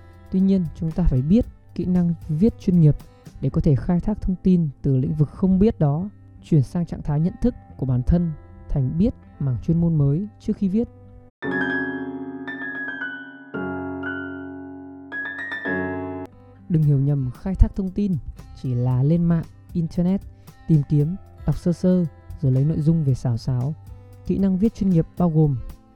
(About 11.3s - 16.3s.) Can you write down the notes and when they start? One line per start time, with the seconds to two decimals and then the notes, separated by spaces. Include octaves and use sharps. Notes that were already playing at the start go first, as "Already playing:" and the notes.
11.42 F2 C#3 F#3 A6
11.51 G#6
11.61 G6
11.70 G#6
12.48 A6
12.62 G#6
12.75 G#6
12.88 G6
13.01 F#6
13.54 F#2 C#3 F#3 F6
14.03 F6
14.06 F#6
15.12 G#6
15.25 A6
15.39 A#6
15.52 A6
15.65 F#2 D3 F#3 G#6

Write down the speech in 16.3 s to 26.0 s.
Đừng hiểu nhầm khai thác thông tin chỉ là lên mạng, internet, tìm kiếm, đọc sơ sơ rồi lấy nội dung về xào xáo. Kỹ năng viết chuyên nghiệp bao gồm